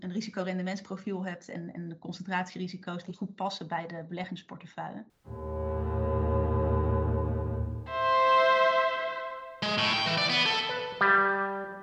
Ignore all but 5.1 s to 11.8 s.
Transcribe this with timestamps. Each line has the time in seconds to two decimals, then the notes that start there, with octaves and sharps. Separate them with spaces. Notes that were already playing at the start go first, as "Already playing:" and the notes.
5.29 D#2 A2
7.91 C5 E5
9.63 G#3
9.78 A2
9.93 G5
10.06 E3
10.18 D5
10.30 B3
10.46 A4
10.69 B4
11.01 G3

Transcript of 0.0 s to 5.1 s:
een risicorendementsprofiel hebt en, en de concentratierisico's die goed passen bij de beleggingsportefeuille.